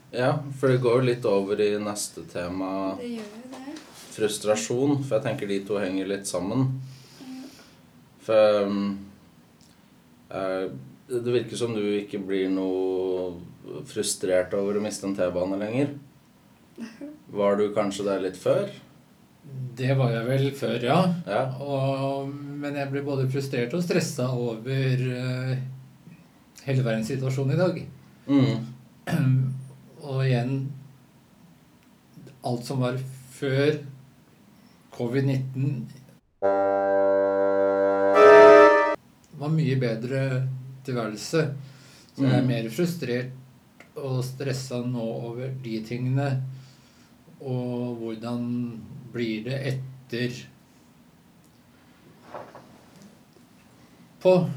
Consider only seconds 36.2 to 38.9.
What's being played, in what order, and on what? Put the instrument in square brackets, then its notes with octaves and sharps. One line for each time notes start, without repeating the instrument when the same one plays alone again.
[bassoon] G2
[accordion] D#4 D5 E5 [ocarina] G#4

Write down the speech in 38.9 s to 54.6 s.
var mye bedre tilværelse. Så jeg er Mm. mer frustrert og stressa nå over de tingene. Og hvordan blir det etter På